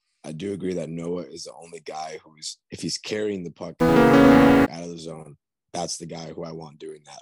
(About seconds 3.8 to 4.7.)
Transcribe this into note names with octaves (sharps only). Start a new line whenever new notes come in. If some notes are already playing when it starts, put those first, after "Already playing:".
Already playing: E3 B3
C#3
A#3
E2 C#4
B3
E2